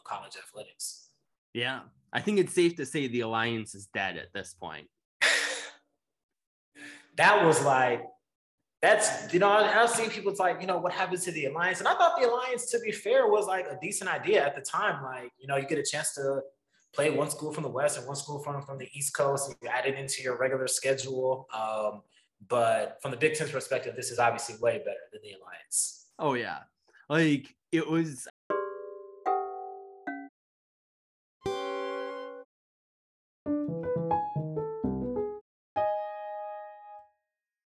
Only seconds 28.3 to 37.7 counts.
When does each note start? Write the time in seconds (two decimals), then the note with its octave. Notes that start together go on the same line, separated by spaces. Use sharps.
28.50 G4 G#4 B4 D5 C6
29.26 G4 A4 B4 E5 F#5 G5
30.07 C#4 F5
31.46 C#4 G4 B4 C6
33.46 D4
33.68 E3
33.83 B4
33.96 E3
34.11 G#5
34.35 D#3
34.56 A4
34.84 C2
35.01 B3
35.16 G#4
35.76 D#5 G#5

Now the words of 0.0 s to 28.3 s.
college athletics. Yeah, I think it's safe to say the alliance is dead at this point that was like that's you know I, I've seen people like you know what happens to the alliance, and I thought the alliance, to be fair, was like a decent idea at the time. Like you know you get a chance to play one school from the west and one school from from the east coast, you add it into your regular schedule. Um, but from the Big Ten's perspective, this is obviously way better than the alliance. Oh yeah, like it was.